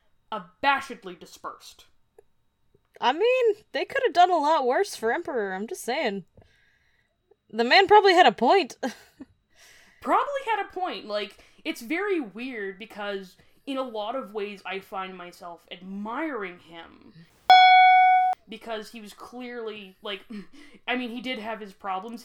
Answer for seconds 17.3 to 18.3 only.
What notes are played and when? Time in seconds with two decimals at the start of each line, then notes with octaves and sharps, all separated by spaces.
17.50 F#5